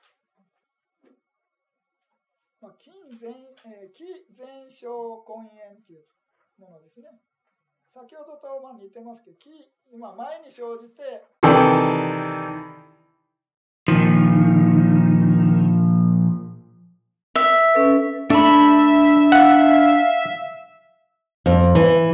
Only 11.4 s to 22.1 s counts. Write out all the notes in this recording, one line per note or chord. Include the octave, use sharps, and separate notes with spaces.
C3 D#3 E3 A4 D5 G5
A#2 D#3 F3
E5
C#4 A4 B4
A3 D4 E5 B5
F5 F#5
F2
E3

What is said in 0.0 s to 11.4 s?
まあ、金前、えー、気前症根炎というものですね。先ほどとまあ似てますけど、気、まあ、前に生じて、